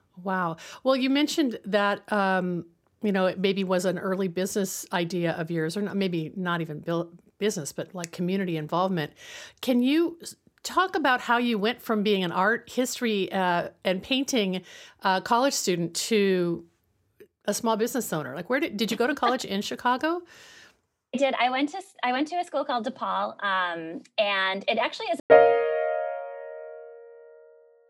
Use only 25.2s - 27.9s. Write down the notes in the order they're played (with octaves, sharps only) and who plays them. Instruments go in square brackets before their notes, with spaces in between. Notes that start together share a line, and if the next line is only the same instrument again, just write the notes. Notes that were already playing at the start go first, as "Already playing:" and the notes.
[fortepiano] A#4 C#5 D#5 F5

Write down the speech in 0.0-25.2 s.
Wow. Well, you mentioned that um, you know, it maybe was an early business idea of yours, or not, maybe not even business, but like community involvement. Can you talk about how you went from being an art history uh, and painting uh, college student to a small business owner? Like, where did did you go to college in Chicago? I did. I went to I went to a school called DePaul, um, and it actually is